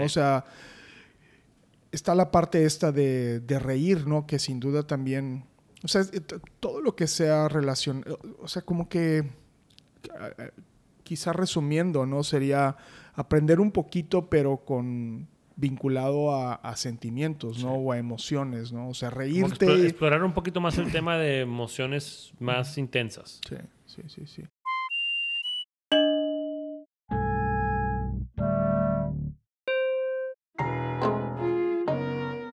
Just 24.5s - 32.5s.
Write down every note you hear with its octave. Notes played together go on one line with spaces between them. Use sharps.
C6
F7
F#7
D4 D#5 F#7
B1 G2 A3 A4 G#5
D1 G3 A3
C5
E1 E4 B4 A#5 C7
G#3 A3 C4
F4 G#4
F#1 B3 D#4 A#4